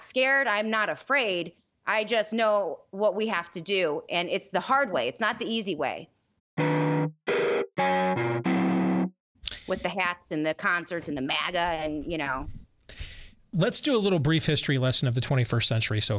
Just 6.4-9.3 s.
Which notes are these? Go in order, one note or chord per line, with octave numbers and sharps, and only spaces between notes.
D#3 D4 B4
G4 G#4 A#4 B4 D#5
F#3 C#5 G#5
B2 F4
F#3 C4 E4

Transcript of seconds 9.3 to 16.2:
with the hats and the concerts and the MAGA and, you know. Let's do a little brief history lesson of the 21st century so